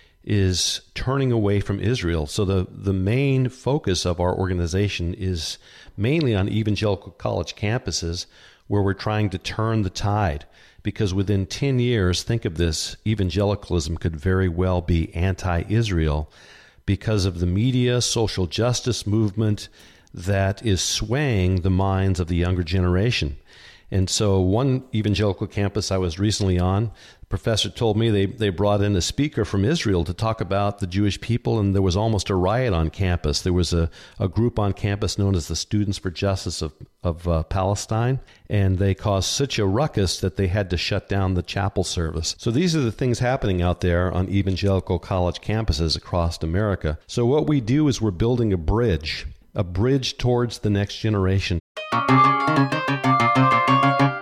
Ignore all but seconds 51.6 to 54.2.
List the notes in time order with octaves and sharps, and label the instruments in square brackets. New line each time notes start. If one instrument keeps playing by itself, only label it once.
[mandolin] D#5
[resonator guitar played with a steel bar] A#2 [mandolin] C#4
[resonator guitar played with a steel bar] C3 [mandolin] G#4
[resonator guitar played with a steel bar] C#3 [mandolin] C#4
[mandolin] F5
[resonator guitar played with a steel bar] D#3
[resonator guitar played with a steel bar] C#3 [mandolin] G#5
[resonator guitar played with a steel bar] D#3 [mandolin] C5
[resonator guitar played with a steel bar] C#3 [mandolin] G4
[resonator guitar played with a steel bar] C3 [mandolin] F5
[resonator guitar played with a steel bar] A#2 [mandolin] F4
[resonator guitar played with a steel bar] C3 [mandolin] C5
[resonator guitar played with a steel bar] A#2 [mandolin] F4
[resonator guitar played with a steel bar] C3 [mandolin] C#5
[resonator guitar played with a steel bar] C#3 [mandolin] F5
[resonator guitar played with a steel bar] C#3 [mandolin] G4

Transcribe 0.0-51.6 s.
is turning away from Israel. So the, the main focus of our organization is mainly on evangelical college campuses where we're trying to turn the tide because within 10 years, think of this, evangelicalism could very well be anti Israel because of the media, social justice movement that is swaying the minds of the younger generation. And so, one evangelical campus I was recently on, professor told me they, they brought in a speaker from Israel to talk about the Jewish people, and there was almost a riot on campus. There was a, a group on campus known as the Students for Justice of, of uh, Palestine, and they caused such a ruckus that they had to shut down the chapel service. So, these are the things happening out there on evangelical college campuses across America. So, what we do is we're building a bridge a bridge towards the next generation